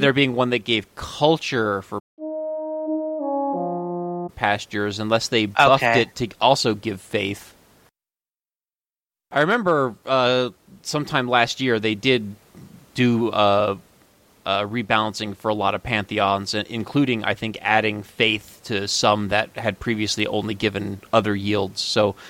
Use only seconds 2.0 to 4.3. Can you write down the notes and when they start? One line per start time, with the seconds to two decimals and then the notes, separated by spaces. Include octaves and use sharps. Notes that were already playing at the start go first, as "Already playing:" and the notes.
2.20 D#4
2.88 D#4
3.21 C#4
3.54 F3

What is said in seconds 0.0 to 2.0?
there being one that gave culture for